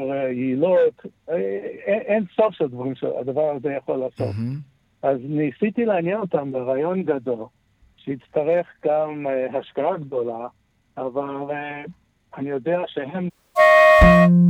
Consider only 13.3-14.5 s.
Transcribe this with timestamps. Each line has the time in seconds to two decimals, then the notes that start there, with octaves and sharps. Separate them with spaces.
13.56 D#5 F5 C#6
14.01 F3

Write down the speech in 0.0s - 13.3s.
אה, יעילות. אה, אין, אין סוף של דברים שהדבר הזה יכול לעשות. מהמם. אז ניסיתי לעניין אותם ברעיון גדול, שיצטרך גם uh, השקעה גדולה, אבל אני יודע שהם